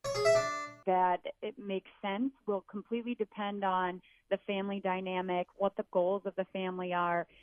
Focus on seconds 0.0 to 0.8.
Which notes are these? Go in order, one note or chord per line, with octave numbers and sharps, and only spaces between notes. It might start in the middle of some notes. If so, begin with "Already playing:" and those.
C#5
G#4
E5
D4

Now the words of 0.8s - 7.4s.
that it makes sense will completely depend on the family dynamic, what the goals of the family are.